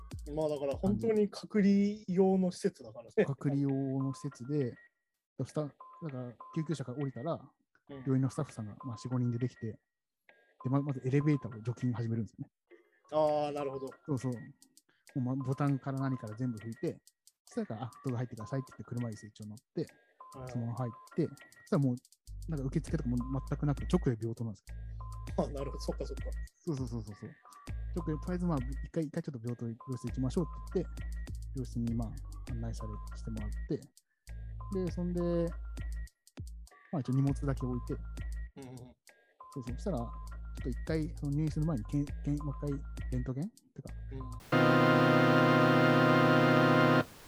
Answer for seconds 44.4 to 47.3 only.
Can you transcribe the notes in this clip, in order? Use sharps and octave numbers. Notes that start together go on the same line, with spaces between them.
B2 D#3 C4 F4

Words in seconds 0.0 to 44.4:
まあだから本当に隔離用の施設だからね。隔離用の施設で、スタだから救急車から降りたら、うん 病院のスタッフさんがまあ4、5人出てきて、でままずエレベーターを除菌始めるんですよね。ああ、なるほど。そうそう。もうまボタンから何から全部拭いて、そしたら、あ、どうぞ入ってくださいって言って車椅子一応乗って、はいそのまま入って、そしたらもう、なんか受付とかも全くなく、直で病棟なんですけあなるほど、そっかそっか。ど。そうそうそうそうそう。直で、とりあえずまあ、一回、一回ちょっと病棟、病室行きましょうって言って、病室にまあ、案内されしてもらって、で、そんで、まあ一応荷物だけ置いて、うん。そうそう、そしたら、ちょっと一回、その入院する前にけん、けんもう一回、レントゲンってか、うんあ